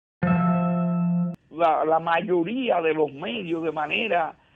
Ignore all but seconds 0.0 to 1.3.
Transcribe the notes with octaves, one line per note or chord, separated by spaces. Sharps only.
F3 E5